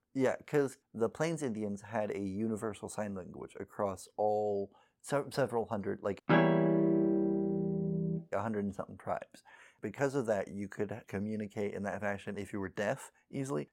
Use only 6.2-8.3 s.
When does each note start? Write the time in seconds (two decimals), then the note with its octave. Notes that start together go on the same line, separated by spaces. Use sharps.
6.29 E2 E3 G3 A#3 E4 C#5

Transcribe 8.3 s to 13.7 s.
a hundred and something tribes. Because of that, you could communicate in that fashion if you were deaf easily.